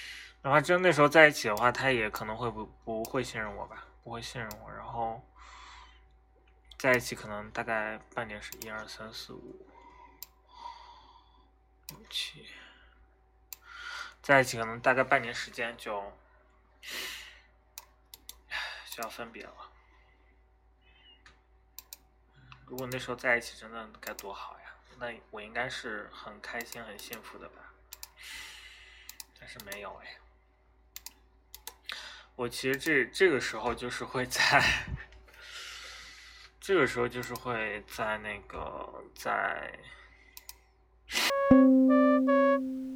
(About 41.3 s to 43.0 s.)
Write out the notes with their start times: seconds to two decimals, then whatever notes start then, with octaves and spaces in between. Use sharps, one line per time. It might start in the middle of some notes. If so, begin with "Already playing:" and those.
Already playing: C#5
41.51 C4
41.90 D5
42.28 C#5